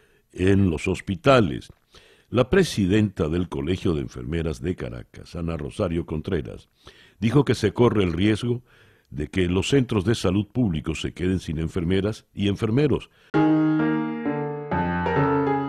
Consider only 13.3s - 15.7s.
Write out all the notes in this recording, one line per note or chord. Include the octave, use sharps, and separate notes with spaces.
D#3 G#4
A#3
D3
F2
A#4
C#3 A4
G#4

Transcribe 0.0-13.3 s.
en los hospitales la presidenta del Colegio de Enfermeras de Caracas, Ana Rosario Contreras, dijo que se corre el riesgo de que los centros de salud públicos se queden sin enfermeras y enfermeros,